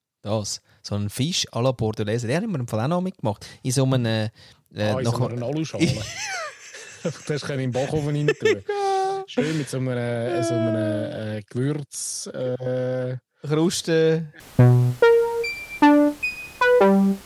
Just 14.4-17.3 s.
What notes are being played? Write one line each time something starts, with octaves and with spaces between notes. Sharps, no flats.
B2
A#4
D7
D4
D#7
B4
G3